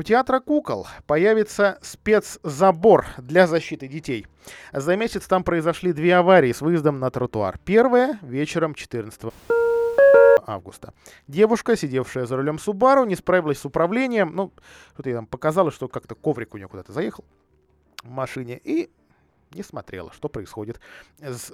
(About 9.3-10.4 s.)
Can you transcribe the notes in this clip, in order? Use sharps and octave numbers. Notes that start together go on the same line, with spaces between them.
A#4
C#5
A#4